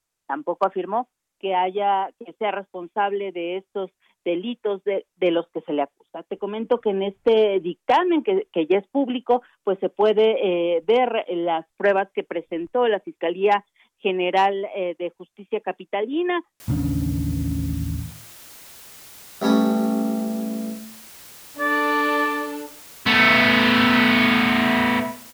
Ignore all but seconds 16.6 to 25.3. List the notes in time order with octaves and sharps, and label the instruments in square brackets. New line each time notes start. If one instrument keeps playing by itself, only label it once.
[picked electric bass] A1 D#2 C#3 D4
[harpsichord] A1 G3 C#4 D#6
[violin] D4 A4 [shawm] D5
[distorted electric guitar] A3 B3